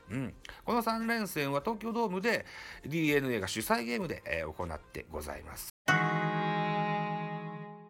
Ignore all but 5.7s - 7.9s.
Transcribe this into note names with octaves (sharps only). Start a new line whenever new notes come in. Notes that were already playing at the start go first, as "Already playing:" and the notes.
D#3 E3 G#3 F#4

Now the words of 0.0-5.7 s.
うん。この3連戦は東京ドームで DNA が主催ゲームで、えー行ってございます。